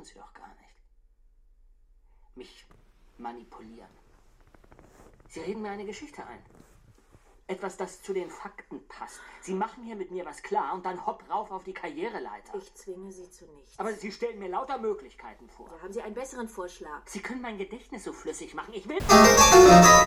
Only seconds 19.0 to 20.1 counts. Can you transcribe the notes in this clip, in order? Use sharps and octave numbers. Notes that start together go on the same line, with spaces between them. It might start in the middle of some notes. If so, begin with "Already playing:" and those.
G#3 A3 G4 G#4
A#4 C5
C#5 G#5 A5 D6
F4 F#4 A4
D3 F3 D#4
A4 C#5 D#5 B5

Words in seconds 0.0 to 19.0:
Sie doch gar nicht. Mich manipulieren. Sie reden mir eine Geschichte ein. Etwas, das zu den Fakten passt. Sie machen hier mit mir was klar und dann hopp rauf auf die Karriereleiter. Ich zwinge Sie zu nichts. Aber Sie stellen mir lauter Möglichkeiten vor. Ja, haben Sie einen besseren Vorschlag? Sie können mein Gedächtnis so flüssig machen. Ich will